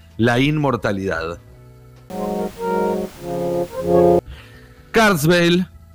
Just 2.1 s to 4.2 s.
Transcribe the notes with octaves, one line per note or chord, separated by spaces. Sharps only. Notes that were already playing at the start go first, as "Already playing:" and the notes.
Already playing: G#2 F#3
C5
A#4
G#2 F#3 A#4
F2 C#3 F3
A#4
F2 C#3 F3 C5
C#5